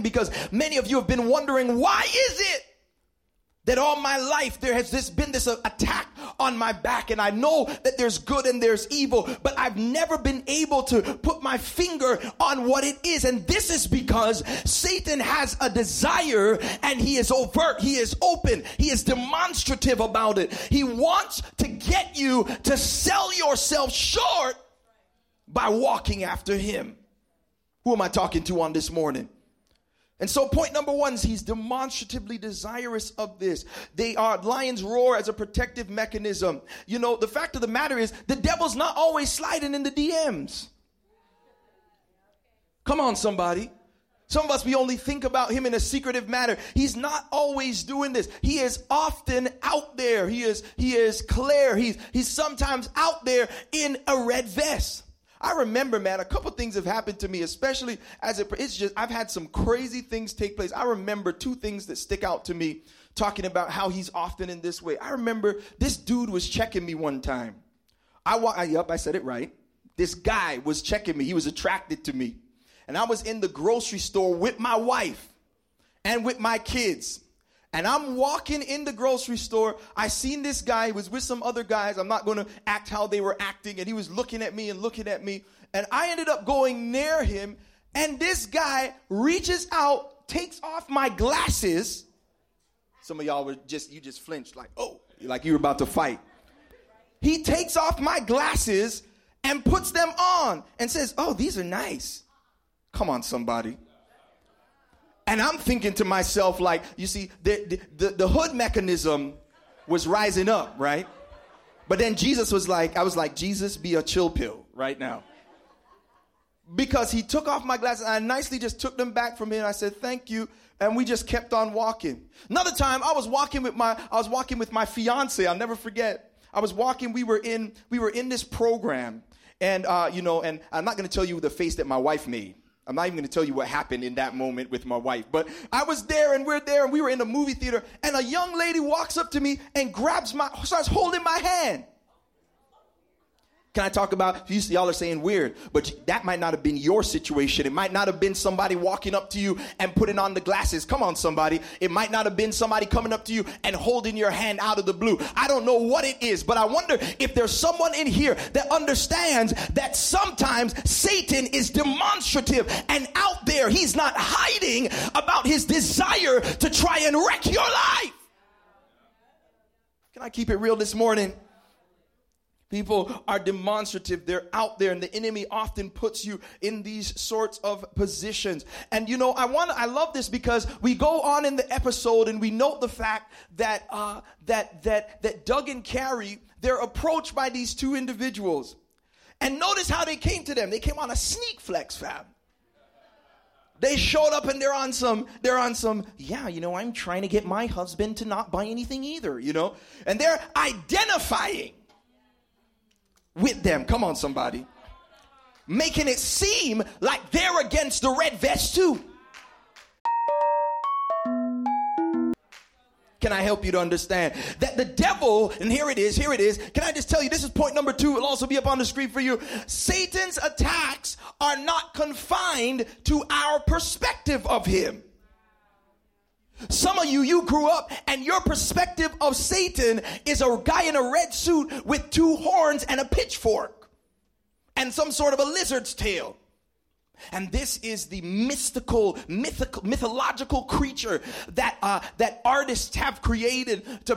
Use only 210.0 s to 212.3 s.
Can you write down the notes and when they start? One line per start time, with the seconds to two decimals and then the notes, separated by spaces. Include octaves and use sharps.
210.05 A#5
210.28 D5
210.41 A#5
210.84 C#6
211.10 E5
211.25 B3
211.66 G#5
211.98 E4
212.13 B3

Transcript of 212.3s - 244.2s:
Can I help you to understand that the devil, and here it is, here it is. Can I just tell you, this is point number two. It'll also be up on the screen for you. Satan's attacks are not confined to our perspective of him. Some of you, you grew up and your perspective of Satan is a guy in a red suit with two horns and a pitchfork and some sort of a lizard's tail. And this is the mystical, mythical, mythological creature that uh, that artists have created to